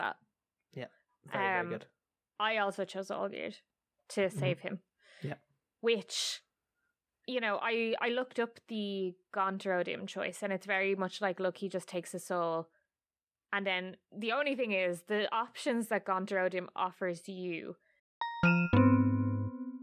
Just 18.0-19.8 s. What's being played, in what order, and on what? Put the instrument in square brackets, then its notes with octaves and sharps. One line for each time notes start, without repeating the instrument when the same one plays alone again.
[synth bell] A#5
[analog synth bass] F3 [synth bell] F6 D#7 E7
[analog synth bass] G#2 [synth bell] B3 C4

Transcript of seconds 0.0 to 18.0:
that. very um, very good. I also chose Olgierd to save him. Mm-hmm. Yeah. Which, you know, I I looked up the Gaunter O'Dim choice, and it's very much like, look, he just takes a soul. And then the only thing is the options that Gaunter O'Dim offers you,